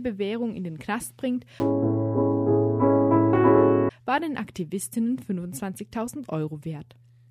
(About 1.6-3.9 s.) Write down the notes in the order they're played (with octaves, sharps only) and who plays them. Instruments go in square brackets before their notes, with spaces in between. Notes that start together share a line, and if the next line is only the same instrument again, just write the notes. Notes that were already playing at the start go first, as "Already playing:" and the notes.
Already playing: [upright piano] A2 G#3 C#4 E4
A2
G#3 C#4 E4
A2 G#4
G#3 C#4 E4
A2 E4
F#4
G#3 C#4 E4
A4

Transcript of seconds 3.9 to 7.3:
war den Aktivistinnen 25.000 Euro wert.